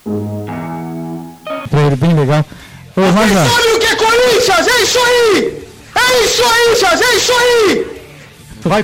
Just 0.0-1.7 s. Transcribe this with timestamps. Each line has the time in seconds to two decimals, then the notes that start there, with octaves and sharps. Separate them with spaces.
0.06 G#2 G#4
0.48 E2 G#5 C#7
1.47 C#4 D#5